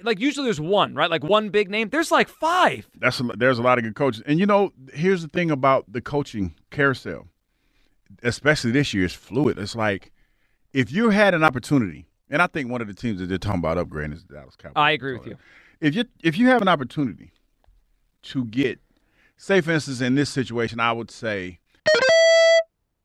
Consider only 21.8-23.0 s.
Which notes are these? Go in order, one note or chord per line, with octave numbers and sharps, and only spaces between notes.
D#5
A#4
C5
E5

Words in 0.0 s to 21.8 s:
Like usually, there's one, right? Like one big name. There's like five. That's a, there's a lot of good coaches, and you know, here's the thing about the coaching carousel, especially this year, it's fluid. It's like if you had an opportunity, and I think one of the teams that they're talking about upgrading is the Dallas Cowboys. I agree with you. If you if you have an opportunity to get, say for instance, in this situation, I would say